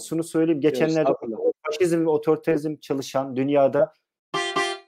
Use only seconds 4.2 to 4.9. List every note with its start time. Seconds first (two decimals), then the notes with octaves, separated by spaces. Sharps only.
4.34 F4 G4
4.56 F4 G4